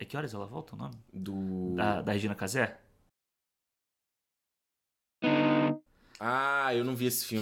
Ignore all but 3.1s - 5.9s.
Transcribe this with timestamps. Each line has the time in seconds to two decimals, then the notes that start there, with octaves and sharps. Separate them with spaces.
5.24 D3 B3 D#4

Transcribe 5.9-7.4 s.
Ah, eu não vi esse filme.